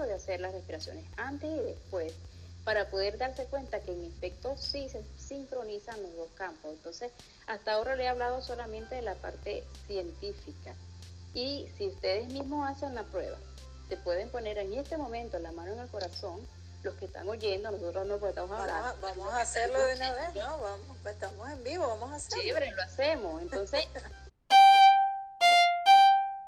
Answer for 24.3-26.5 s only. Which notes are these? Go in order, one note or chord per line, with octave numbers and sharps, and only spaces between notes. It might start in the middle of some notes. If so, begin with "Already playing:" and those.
G5
F5
G5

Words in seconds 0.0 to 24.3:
de hacer las respiraciones, antes y después, para poder darse cuenta que en efecto sí se sincronizan los dos campos. Entonces, hasta ahora le he hablado solamente de la parte científica. Y si ustedes mismos hacen la prueba, se pueden poner en este momento la mano en el corazón los que están oyendo, nosotros no podemos hablar. Vamos a, hacerlo de una vez, ¿no? Vamos, estamos en vivo, vamos a hacerlo. Chévere, lo hacemos. Entonces,